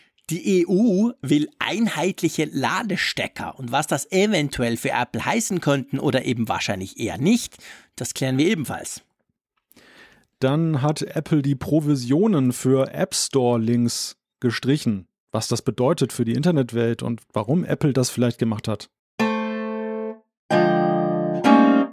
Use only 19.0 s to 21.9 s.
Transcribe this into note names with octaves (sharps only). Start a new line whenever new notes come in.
A3 A4 C5
D3 F3 G#3 D#5 G5
G3 A3 A#3 C4 C#4 D#4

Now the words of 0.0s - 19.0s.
Die EU will einheitliche Ladestecker und was das eventuell für Apple heißen könnten oder eben wahrscheinlich eher nicht, das klären wir ebenfalls. Dann hat Apple die Provisionen für App Store Links gestrichen. Was das bedeutet für die Internetwelt und warum Apple das vielleicht gemacht hat.